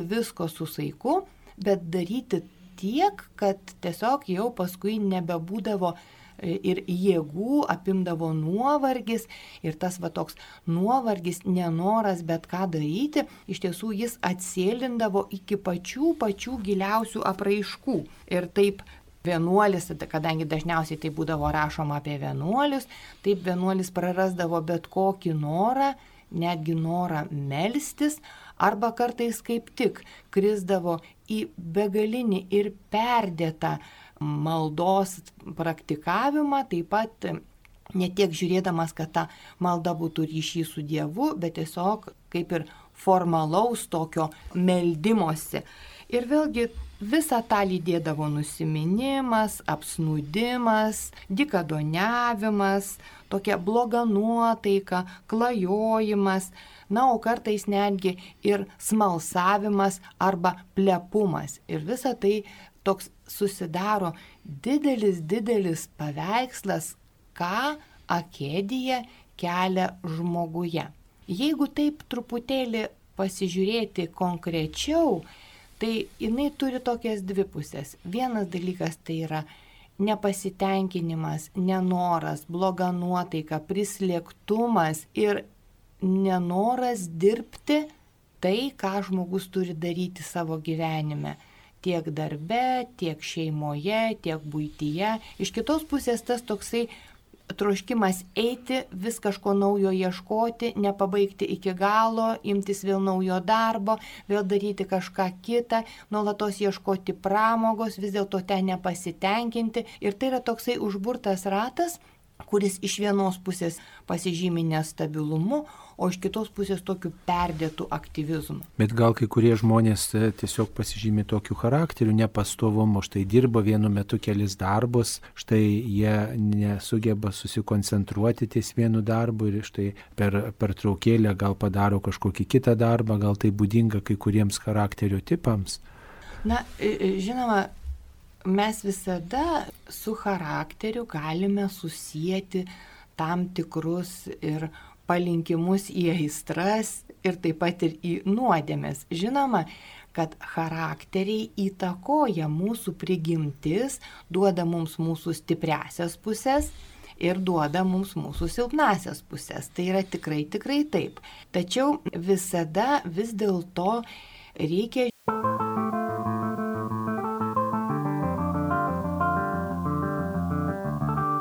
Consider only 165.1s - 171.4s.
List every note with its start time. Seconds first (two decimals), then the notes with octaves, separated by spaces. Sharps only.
165.28 A3 A4
165.43 A2 C5
165.60 A2 A4
165.76 A3 G4
165.93 A3 F4
166.09 A2
166.26 A2
166.42 A3
166.58 A3
166.75 A2
166.91 A2
167.07 A3
167.18 G4
167.23 A3 A4
167.40 A2 A4
167.56 A2 C5
167.73 A3 A4
167.89 D3 G4
168.05 G3 D4
168.22 F2 C4
168.38 F2 D4
168.54 D3 D4
168.71 G3 F4
168.87 F2 C4
169.04 F2 D4
169.20 D3 F4
169.36 G3
169.53 F2
169.70 F2
169.85 D3
170.02 G3
170.18 F2
170.34 F2
170.51 D3
170.68 G3
170.85 D2
171.01 D2
171.09 A4
171.16 D3 G4